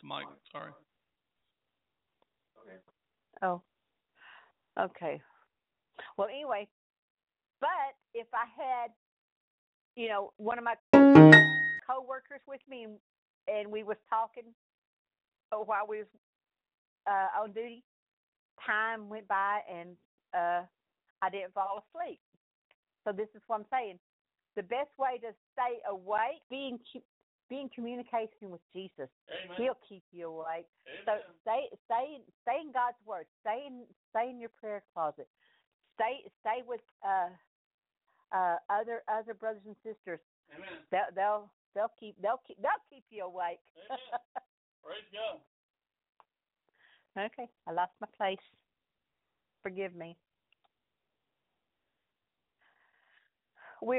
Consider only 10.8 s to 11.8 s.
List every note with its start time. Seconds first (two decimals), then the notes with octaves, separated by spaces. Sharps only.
10.93 C#4
11.15 D#3
11.32 A#6